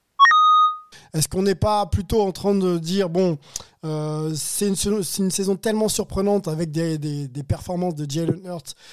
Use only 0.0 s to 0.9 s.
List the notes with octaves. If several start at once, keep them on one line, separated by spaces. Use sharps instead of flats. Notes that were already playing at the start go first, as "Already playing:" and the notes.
C#6
A#6
D#6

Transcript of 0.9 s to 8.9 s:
Est-ce qu'on n'est pas plutôt en train de dire bon, euh, c'est une, une, saison tellement surprenante avec des, des, performances de Jalen Hurts